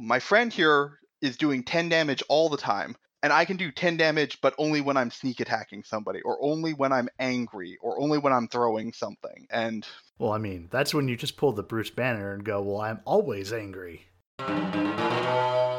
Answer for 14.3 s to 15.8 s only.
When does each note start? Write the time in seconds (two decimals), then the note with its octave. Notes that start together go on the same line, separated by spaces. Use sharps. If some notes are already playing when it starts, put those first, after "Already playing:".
14.39 C3
14.48 G2
14.57 F#2
14.73 G2
14.85 G#2
14.98 A2
15.10 A#2
15.23 B2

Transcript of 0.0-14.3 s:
my friend here is doing 10 damage all the time and I can do 10 damage, but only when I'm sneak attacking somebody, or only when I'm angry, or only when I'm throwing something. And well, I mean, that's when you just pull the Bruce Banner and go, "Well, I'm always angry."